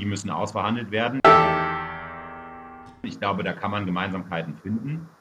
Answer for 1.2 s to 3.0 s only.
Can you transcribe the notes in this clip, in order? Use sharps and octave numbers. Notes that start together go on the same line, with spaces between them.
E2 D#3 G4 A4 E5 E6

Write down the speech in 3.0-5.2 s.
Ich glaube, da kann man Gemeinsamkeiten finden.